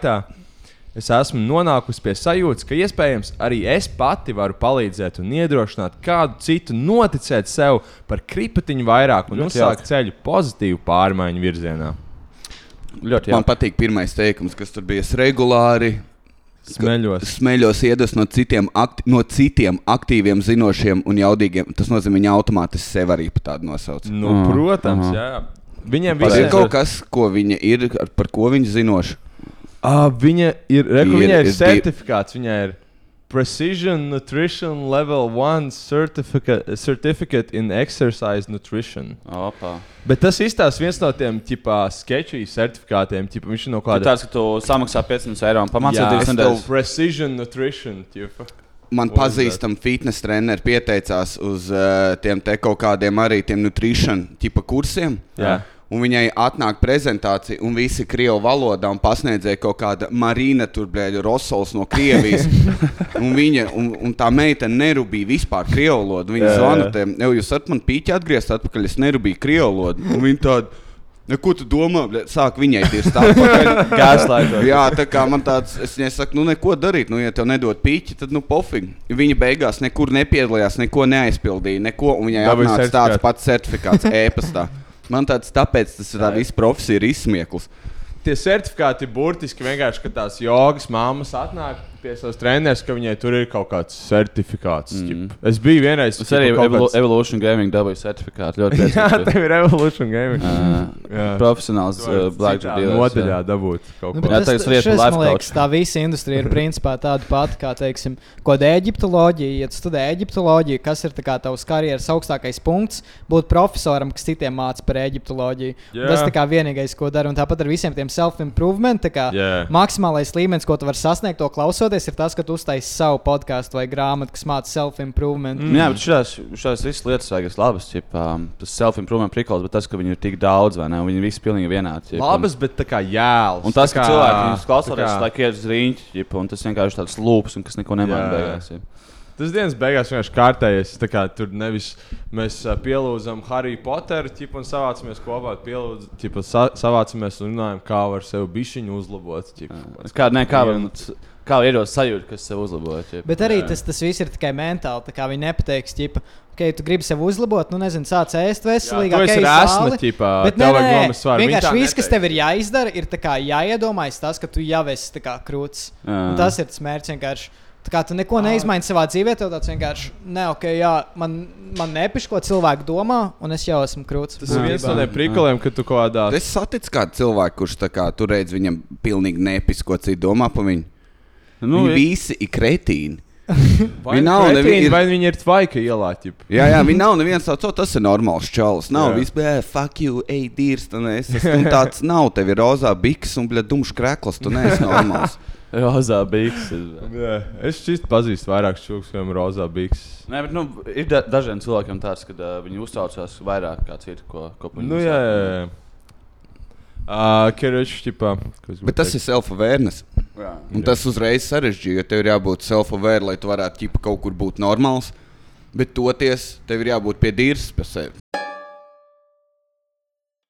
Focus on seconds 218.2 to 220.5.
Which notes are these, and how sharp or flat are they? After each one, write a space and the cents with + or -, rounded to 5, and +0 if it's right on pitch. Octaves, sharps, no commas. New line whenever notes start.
D5 -10 G#5 +0